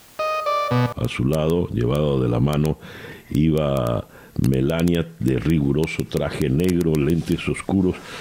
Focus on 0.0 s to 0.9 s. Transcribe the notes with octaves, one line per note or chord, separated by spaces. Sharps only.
D#5
D5
B2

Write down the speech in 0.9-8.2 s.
a su lado, llevado de la mano, iba Melania de riguroso traje negro, lentes oscuros.